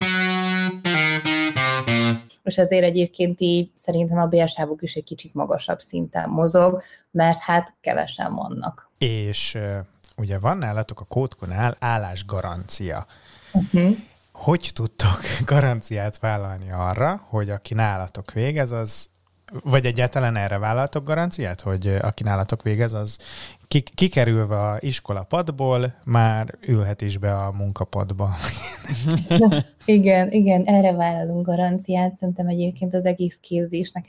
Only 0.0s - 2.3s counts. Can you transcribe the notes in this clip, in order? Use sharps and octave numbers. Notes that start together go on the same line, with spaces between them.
F#3
F3
D#3
D#3
C3
A#2